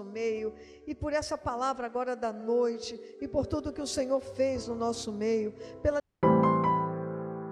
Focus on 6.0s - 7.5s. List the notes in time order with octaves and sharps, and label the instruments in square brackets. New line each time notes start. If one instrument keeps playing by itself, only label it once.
[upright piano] A2 E3 G3 C4 [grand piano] B5
[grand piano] C6
B5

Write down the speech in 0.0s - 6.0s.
meio, e por essa palavra agora da noite, e por tudo que o Senhor fez no nosso meio, pela